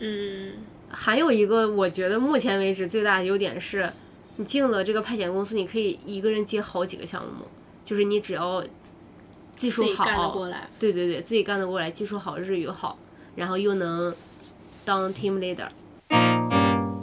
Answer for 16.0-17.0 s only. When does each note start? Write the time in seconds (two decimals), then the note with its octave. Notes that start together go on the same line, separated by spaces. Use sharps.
16.10 A#2 F3 A#3 D#4
16.50 G2 G3 A#3 C#4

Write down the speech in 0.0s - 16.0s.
嗯还有一个，我觉得目前为止最大的优点是，你进了这个派遣公司，你可以一个人接好几个项目，就是你只要技术好，自己干得过来。对对对，自己干得过来，技术好，日语好，然后又能 当 team leader，